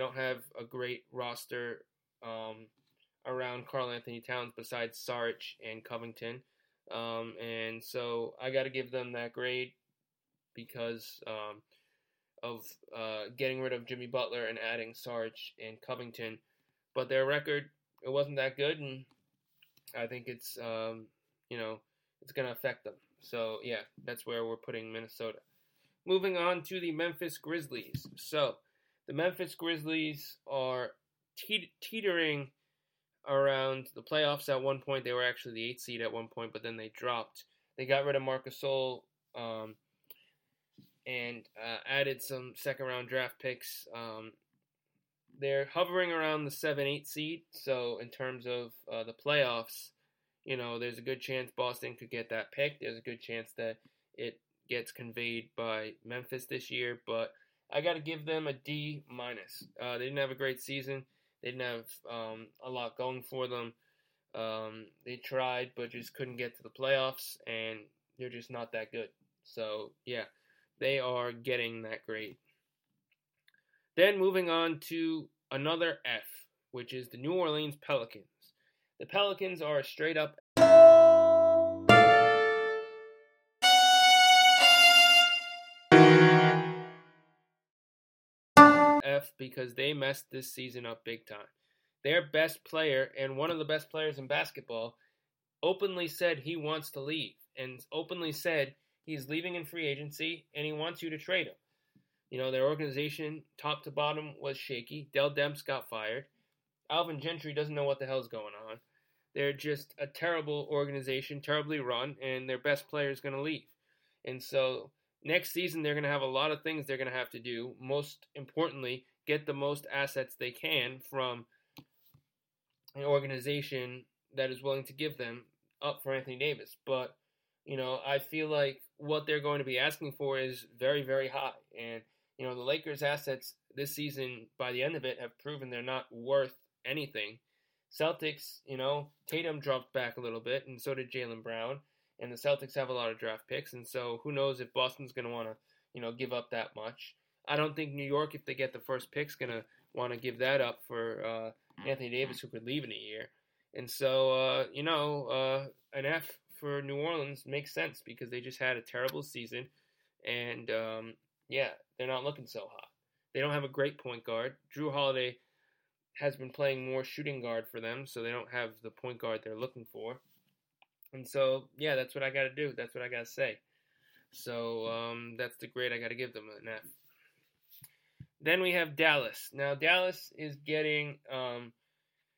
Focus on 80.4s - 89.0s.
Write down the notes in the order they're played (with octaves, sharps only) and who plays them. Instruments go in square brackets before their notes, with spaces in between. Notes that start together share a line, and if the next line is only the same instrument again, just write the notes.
[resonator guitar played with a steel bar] F#2 E5 [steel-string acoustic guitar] E4
[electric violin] A4 [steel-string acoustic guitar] D5 [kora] F5
[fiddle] F#5
F5
[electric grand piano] D#3 E3 F#4
[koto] D4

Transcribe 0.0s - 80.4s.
don't have a great roster um, around Karl-Anthony Towns besides Saric and Covington. Um, and so I got to give them that grade because um, of uh, getting rid of Jimmy Butler and adding Saric and Covington. But their record, it wasn't that good, and I think it's, um, you know, it's going to affect them. So, yeah, that's where we're putting Minnesota. Moving on to the Memphis Grizzlies. So, the Memphis Grizzlies are te- teetering around the playoffs at one point. They were actually the eighth seed at one point, but then they dropped. They got rid of Marcus Gasol um, and uh, added some second round draft picks. Um, they're hovering around the seven eight seed. So in terms of uh, the playoffs, you know, there's a good chance Boston could get that pick. There's a good chance that it gets conveyed by Memphis this year, but I got to give them a D minus. Uh, they didn't have a great season. They didn't have um, a lot going for them. Um, they tried, but just couldn't get to the playoffs, and they're just not that good. So yeah, they are getting that grade. Then moving on to another F, which is the New Orleans Pelicans. The Pelicans are a straight up